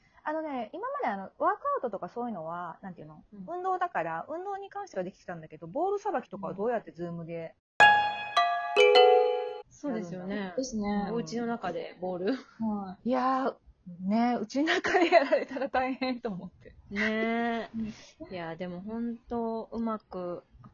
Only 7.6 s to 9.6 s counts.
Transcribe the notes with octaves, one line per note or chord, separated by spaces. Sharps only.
G#5 G#6 D#7 F7
F5 D6
G#4 B4 D7
A4 B4 F#5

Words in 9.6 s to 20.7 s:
そうですよねで。すね。お家の中でボール。はいやー、ねうちの中でやられたら大変と思って。ねえ。いや、でも本当、うまく、